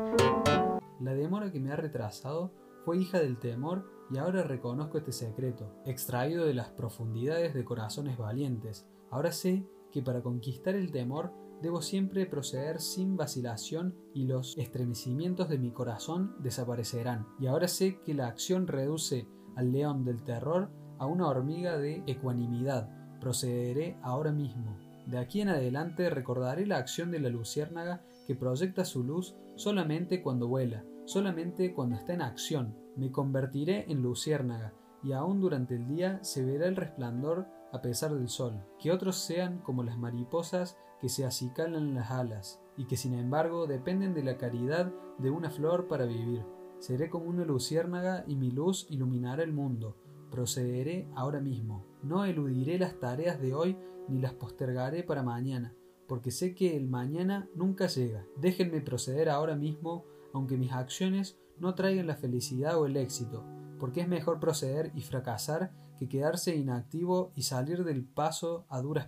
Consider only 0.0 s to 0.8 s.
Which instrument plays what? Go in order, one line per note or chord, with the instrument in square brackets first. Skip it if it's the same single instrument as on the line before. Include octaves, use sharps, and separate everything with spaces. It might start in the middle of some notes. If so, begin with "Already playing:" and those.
Already playing: [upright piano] A3 A4
A#3 A#4
[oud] C3
[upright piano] A3 A4
[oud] D3
[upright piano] F#3 F#4